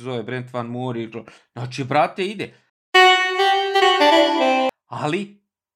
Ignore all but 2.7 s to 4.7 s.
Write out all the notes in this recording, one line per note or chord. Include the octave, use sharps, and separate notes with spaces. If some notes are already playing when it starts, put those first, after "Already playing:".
F#4
G4
G4
F#4
D4
E4
C4